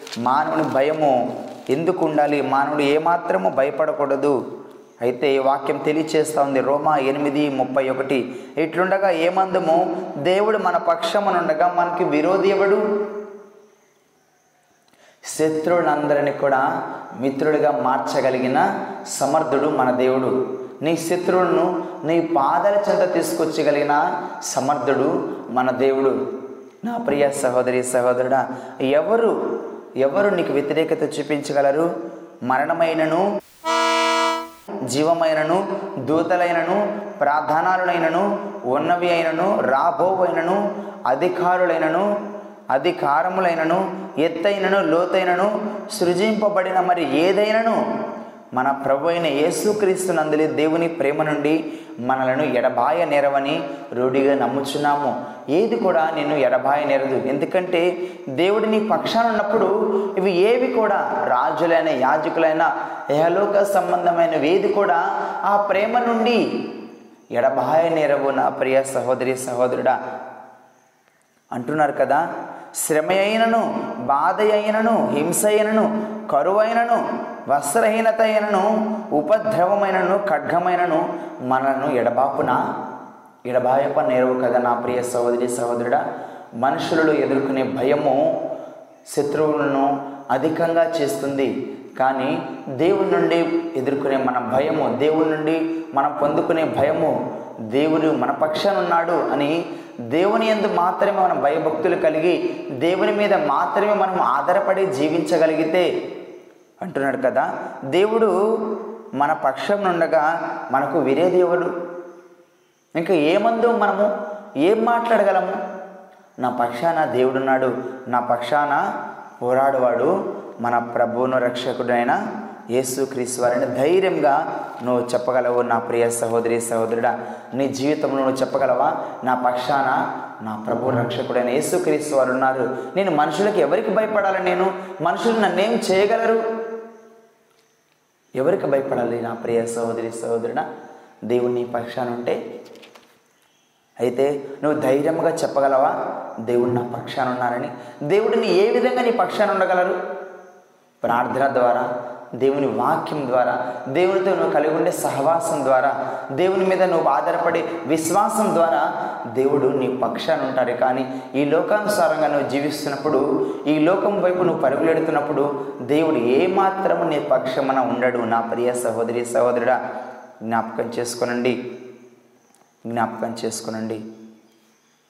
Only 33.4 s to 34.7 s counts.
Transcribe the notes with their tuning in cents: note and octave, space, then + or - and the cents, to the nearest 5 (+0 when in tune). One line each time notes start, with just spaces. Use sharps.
A#3 +25 E4 +0